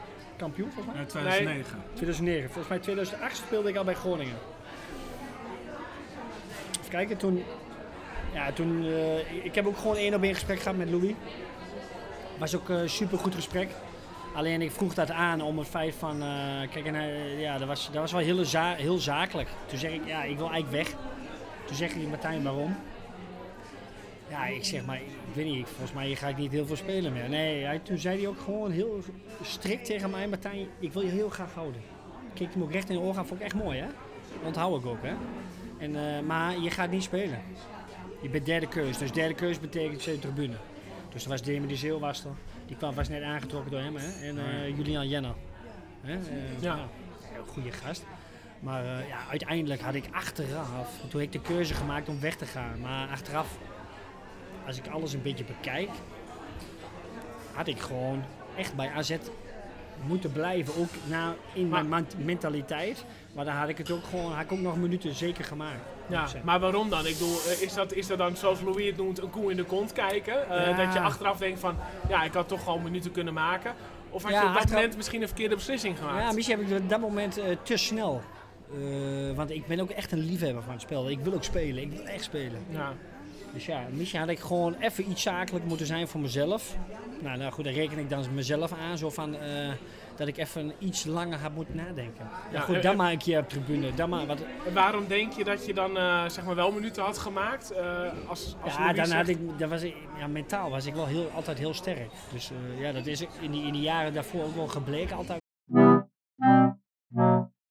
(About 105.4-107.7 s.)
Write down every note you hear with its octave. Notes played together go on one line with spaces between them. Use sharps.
C3 E3 G3 B3 E4
B2 G3 C4
B2 F#3 A#3